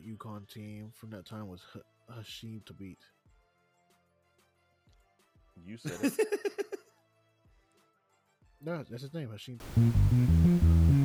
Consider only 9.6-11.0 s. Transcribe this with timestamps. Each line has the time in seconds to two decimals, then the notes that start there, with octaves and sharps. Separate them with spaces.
9.77 A#2
9.95 G1
10.11 B2
10.28 E2
10.44 F3
10.62 E2
10.89 C#3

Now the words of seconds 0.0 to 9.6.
UConn team from that time was H- Hashim beat. you said it. No, that's his name, Hasheem